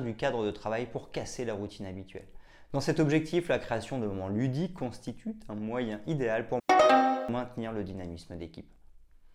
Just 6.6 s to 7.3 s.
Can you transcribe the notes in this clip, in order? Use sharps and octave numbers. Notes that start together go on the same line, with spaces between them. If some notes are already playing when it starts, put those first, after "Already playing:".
F#4
D#5
C4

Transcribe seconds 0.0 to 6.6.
du cadre de travail pour casser la routine habituelle. Dans cet objectif, la création de moments ludiques constitue un moyen idéal pour